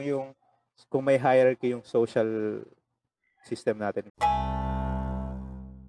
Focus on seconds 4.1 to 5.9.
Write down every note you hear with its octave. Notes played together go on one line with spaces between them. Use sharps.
C2 A3 E5 G#5